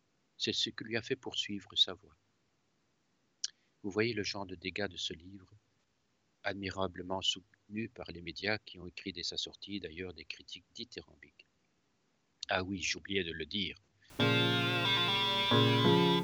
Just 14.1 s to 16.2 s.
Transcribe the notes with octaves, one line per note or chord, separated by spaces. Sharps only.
A#2 C#3 F3
G3
F3
G3
A#2 C#3
C#3 F3